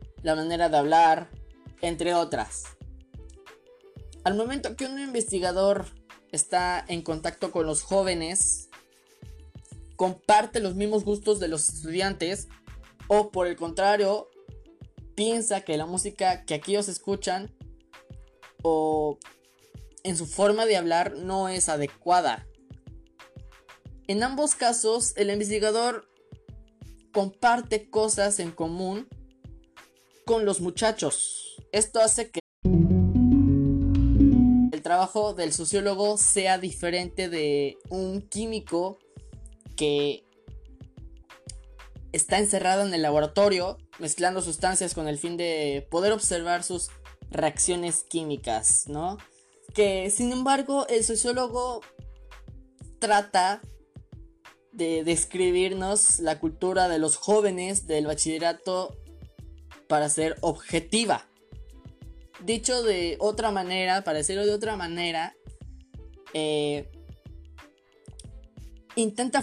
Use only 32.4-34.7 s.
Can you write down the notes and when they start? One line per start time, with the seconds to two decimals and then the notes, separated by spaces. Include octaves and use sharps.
32.65 F#1 F#3
32.73 E3
32.82 F#2
32.90 F#3
32.99 F#1
33.15 F#1 B3
33.31 F#1 C#4
33.48 C#3
33.66 F#1
33.81 F#1
33.98 A#1
34.15 G#2
34.20 C#4
34.31 A#1 B3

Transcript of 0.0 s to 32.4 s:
la manera de hablar, entre otras. Al momento que un investigador está en contacto con los jóvenes, comparte los mismos gustos de los estudiantes o por el contrario piensa que la música que aquí ellos escuchan o en su forma de hablar no es adecuada. En ambos casos el investigador comparte cosas en común con los muchachos. Esto hace que